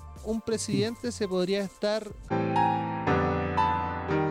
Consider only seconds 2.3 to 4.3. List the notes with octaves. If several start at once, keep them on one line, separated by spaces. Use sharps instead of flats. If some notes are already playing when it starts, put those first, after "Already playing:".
Already playing: A2 E3 G3 C4 G5 A5
G#5 A#5
F2 D3 G3 B3 D4
A5 B5
D#3 G3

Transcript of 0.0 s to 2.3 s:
un presidente se podría estar